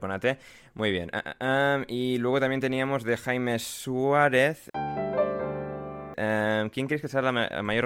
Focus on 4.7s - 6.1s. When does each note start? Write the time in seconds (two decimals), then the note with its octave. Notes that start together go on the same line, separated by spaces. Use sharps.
4.74 D2 G5
4.96 G3 E5
5.13 C5
5.17 D2 D5
5.39 D2 C5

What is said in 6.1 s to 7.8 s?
eh, ¿Quién crees que será la, ma- mayor